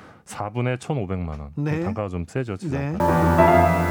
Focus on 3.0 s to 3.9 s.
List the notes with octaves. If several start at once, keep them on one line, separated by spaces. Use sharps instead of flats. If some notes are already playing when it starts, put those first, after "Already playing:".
Already playing: F2 D5
E2
E2
F2 E5
F5
F2